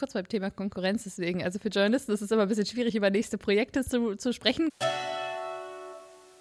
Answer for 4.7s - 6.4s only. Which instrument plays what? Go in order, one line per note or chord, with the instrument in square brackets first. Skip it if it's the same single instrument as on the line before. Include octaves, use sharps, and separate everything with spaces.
[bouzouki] D4 F#4 E5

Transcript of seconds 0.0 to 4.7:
kurz beim Thema Konkurrenz, deswegen, also für Journalisten ist es immer ein bisschen schwierig, über nächste Projekte zu, zu sprechen,